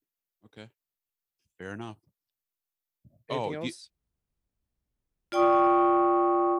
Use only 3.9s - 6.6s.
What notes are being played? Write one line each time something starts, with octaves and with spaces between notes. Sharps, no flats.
F4 D5 G5 C#6 D#6